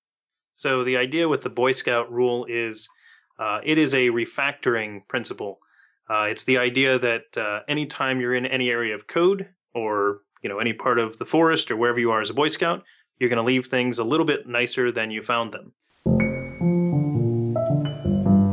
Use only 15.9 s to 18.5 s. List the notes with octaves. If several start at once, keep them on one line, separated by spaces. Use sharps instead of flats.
F1
C#7
F3
D3
A#2
E5
D3
F#7
G1
G2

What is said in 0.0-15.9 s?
So the idea with the Boy Scout rule is uh, it is a refactoring principle. Uh, it's the idea that uh, anytime you're in any area of code or you know any part of the forest or wherever you are as a Boy Scout, you're going to leave things a little bit nicer than you found them.